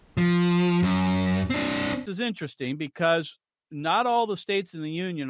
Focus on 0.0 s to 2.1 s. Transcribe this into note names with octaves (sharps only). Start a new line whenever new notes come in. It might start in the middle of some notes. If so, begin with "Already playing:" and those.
F3
F#2
C4 D4